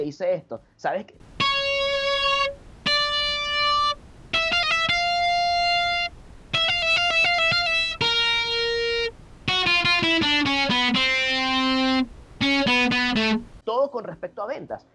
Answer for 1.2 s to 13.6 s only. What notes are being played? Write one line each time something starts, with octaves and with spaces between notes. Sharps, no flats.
C#5
D5
E5
F5
D#5
E5
F5
E5
F5
E5
F5
E5
F5
E5
F5
E5
A#4
F#4
F4
F4
E4
D4
C#4
B3
C4
C#4
B3
B3
A3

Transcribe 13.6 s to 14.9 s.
Todo con respecto a ventas.